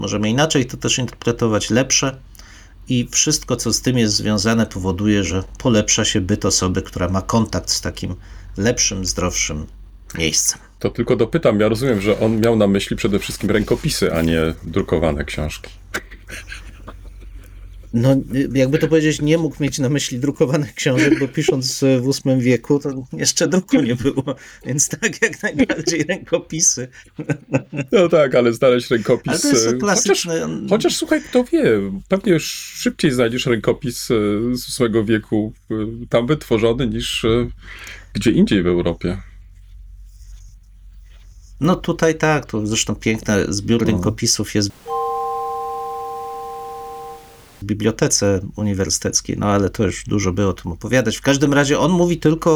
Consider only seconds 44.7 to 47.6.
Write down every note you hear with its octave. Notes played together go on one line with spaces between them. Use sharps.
A#4 G5 C6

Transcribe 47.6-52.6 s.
w bibliotece uniwersyteckiej, no ale to już dużo by o tym opowiadać. W każdym razie on mówi tylko